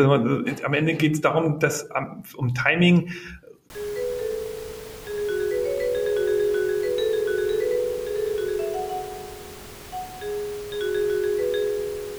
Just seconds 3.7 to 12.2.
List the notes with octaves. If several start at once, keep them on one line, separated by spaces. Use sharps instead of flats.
G#4
B4
A4
G#4
G#4
F#4
G#4
B4
C#5
B4
G#4
G#4
F#4
G#4
G#4
F#4
G#4
B4
A4
G#4
F#4
G#4
A4
B4
B4
G#4
A4
G#4
F#4
G#4
E5
F#5
F#5
F#5
G#4
G#4
F#4
G#4
F#4
G#4
B4
G#4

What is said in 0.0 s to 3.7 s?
Also, am Ende geht es darum, dass um Timing